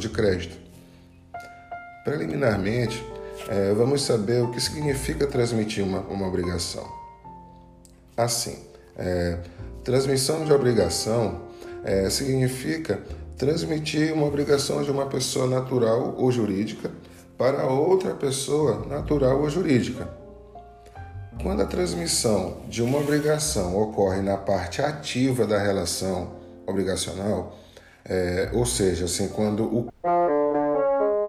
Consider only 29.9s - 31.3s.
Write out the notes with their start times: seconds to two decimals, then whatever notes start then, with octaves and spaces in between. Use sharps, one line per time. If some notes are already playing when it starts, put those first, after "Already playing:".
30.04 F3
30.26 D3
30.50 D3
30.74 C#4
30.97 G#3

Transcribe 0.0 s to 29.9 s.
de crédito. Preliminarmente, é, vamos saber o que significa transmitir uma, uma obrigação. Assim, é, transmissão de obrigação é, significa transmitir uma obrigação de uma pessoa natural ou jurídica para outra pessoa natural ou jurídica. Quando a transmissão de uma obrigação ocorre na parte ativa da relação obrigacional, é, ou seja, assim, quando o